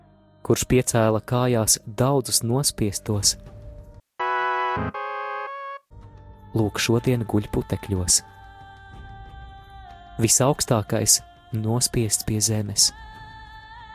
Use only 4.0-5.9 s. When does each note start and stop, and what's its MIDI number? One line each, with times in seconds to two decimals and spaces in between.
4.20 4.76 66
4.20 4.76 71
4.20 4.76 76
4.20 4.76 80
4.20 4.76 83
4.76 4.89 40
4.76 4.89 45
4.76 4.89 56
4.76 4.89 60
4.94 5.46 68
4.94 5.46 72
4.94 5.46 73
5.47 5.77 73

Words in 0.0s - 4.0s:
kurš piecēla kājās daudzus nospiestos,